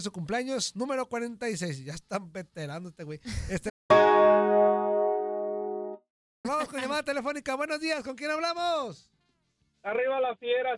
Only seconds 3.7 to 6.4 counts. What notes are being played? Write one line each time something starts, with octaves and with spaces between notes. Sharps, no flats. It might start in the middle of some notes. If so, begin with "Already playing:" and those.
G#3 D#4 F#4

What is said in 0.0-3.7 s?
su cumpleaños, número 46. Ya están veterando este güey. Este,